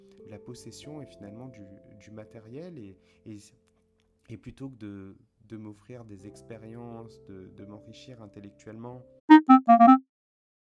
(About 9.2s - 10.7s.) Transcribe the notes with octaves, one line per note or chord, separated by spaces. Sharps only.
D#4
C4
A#3
A#3
C4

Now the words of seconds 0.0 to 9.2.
la, possession et finalement du, du matériel. Et, et, et plutôt que de de m'offrir des expériences, de, m'enrichir intellectuellement,